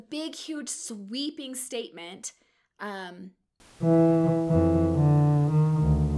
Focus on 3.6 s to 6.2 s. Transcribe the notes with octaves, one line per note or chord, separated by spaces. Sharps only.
E3
F2 E3
D3
D#3
D2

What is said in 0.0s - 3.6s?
big, huge, sweeping statement, um,